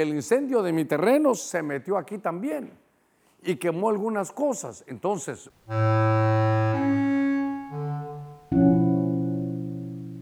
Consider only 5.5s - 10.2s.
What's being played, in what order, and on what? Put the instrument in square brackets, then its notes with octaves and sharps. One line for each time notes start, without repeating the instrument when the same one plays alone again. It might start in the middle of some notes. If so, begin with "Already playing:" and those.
[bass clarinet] A2
C#4
D3
[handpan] B2 F3 C#4 E4 F#5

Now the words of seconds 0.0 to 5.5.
el incendio de mi terreno se metió aquí también y quemó algunas cosas. Entonces